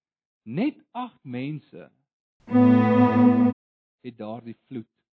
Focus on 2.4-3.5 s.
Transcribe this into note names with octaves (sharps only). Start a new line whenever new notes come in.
A2 B3